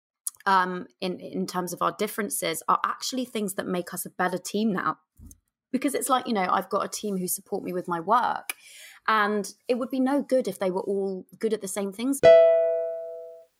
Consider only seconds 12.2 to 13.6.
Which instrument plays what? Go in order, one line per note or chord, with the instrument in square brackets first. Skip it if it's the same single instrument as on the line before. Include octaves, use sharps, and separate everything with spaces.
[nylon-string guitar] B4 E5